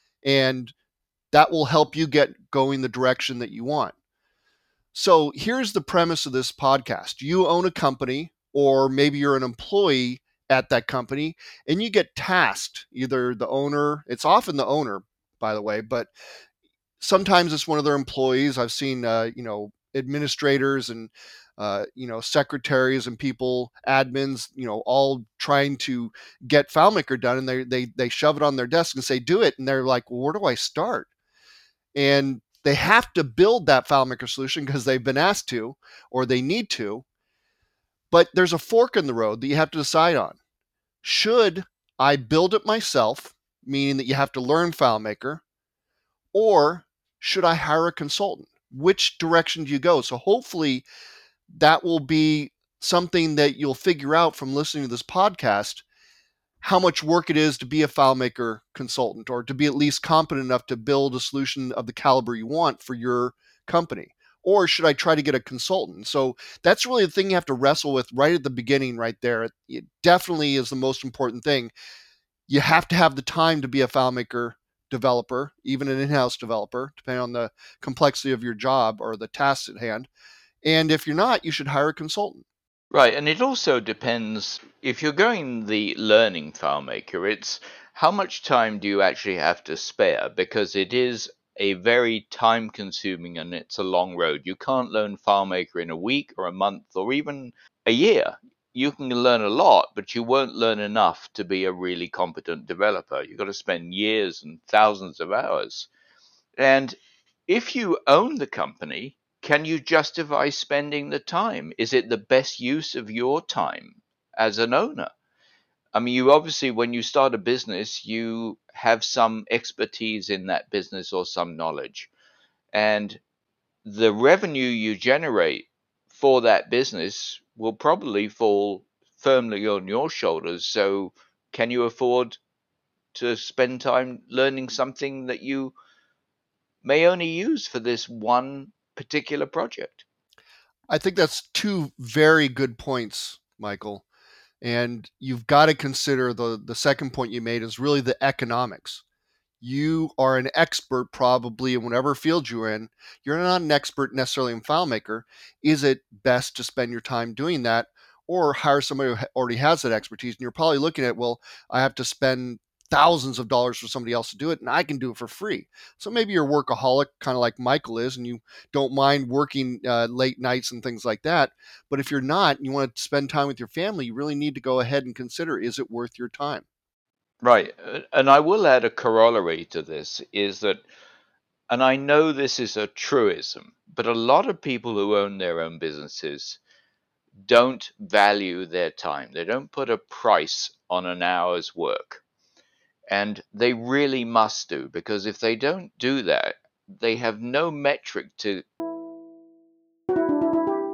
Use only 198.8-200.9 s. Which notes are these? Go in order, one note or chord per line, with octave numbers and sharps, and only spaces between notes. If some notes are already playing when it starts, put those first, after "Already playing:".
Already playing: E4
F#4
E4
D4
E4
E4
G4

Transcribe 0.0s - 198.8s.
and that will help you get going the direction that you want. So here's the premise of this podcast. You own a company or maybe you're an employee at that company and you get tasked either the owner it's often the owner by the way but sometimes it's one of their employees. I've seen uh, you know administrators and uh, you know secretaries and people admins you know all trying to get filemaker done and they, they they shove it on their desk and say do it and they're like well where do i start? And they have to build that filemaker solution because they've been asked to or they need to but there's a fork in the road that you have to decide on. Should I build it myself, meaning that you have to learn FileMaker, or should I hire a consultant? Which direction do you go? So hopefully that will be something that you'll figure out from listening to this podcast how much work it is to be a FileMaker consultant or to be at least competent enough to build a solution of the caliber you want for your company or should I try to get a consultant? So that's really the thing you have to wrestle with right at the beginning, right there. It definitely is the most important thing. You have to have the time to be a FileMaker developer, even an in house developer, depending on the complexity of your job or the tasks at hand. And if you're not, you should hire a consultant. Right, and it also depends if you're going the learning FileMaker, it's how much time do you actually have to spare because it is a very time consuming and it's a long road. You can't learn FileMaker in a week or a month or even a year. You can learn a lot, but you won't learn enough to be a really competent developer. You've got to spend years and thousands of hours. And if you own the company, can you justify spending the time? Is it the best use of your time as an owner? I mean, you obviously, when you start a business, you have some expertise in that business or some knowledge. And the revenue you generate for that business will probably fall firmly on your shoulders. So, can you afford to spend time learning something that you may only use for this one particular project? I think that's two very good points, Michael. And you've got to consider the, the second point you made is really the economics. You are an expert probably in whatever field you're in. You're not an expert necessarily in FileMaker. Is it best to spend your time doing that or hire somebody who already has that expertise? And you're probably looking at, well, I have to spend thousands of dollars for somebody else to do it and I can do it for free. So maybe you're a workaholic, kind of like Michael is, and you don't mind working uh, late nights and things like that. But if you're not and you want to spend time with your family, you really need to go ahead and consider is it worth your time? Right. Uh, and I will add a corollary to this is that, and I know this is a truism, but a lot of people who own their own businesses don't value their time. They don't put a price on an hour's work. And they really must do because if they don't do that, they have no metric to